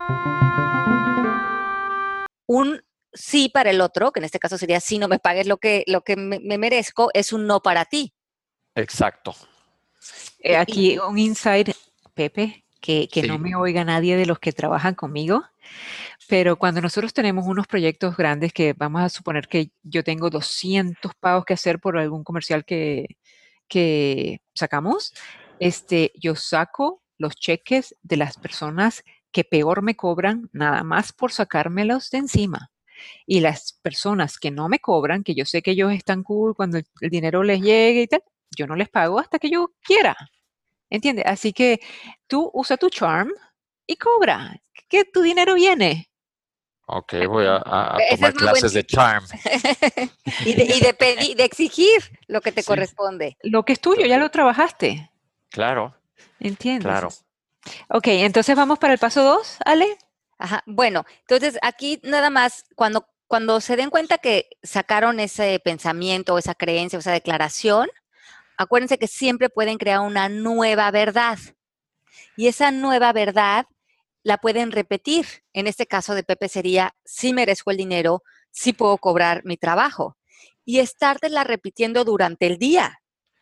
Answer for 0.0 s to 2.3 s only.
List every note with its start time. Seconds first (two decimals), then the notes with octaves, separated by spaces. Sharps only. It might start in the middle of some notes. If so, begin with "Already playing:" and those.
Already playing: F4
0.09 C3
0.26 D3
0.42 C3
0.58 D3
0.74 C4
0.87 A3
0.91 B3
1.07 B3
1.17 B3
1.24 A3 G4
1.89 G4